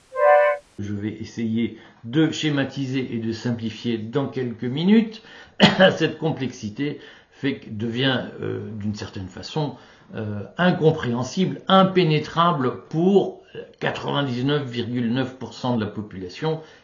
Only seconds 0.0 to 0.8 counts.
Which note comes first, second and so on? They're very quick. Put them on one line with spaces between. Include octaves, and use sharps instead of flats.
C5 B4 D5 F#5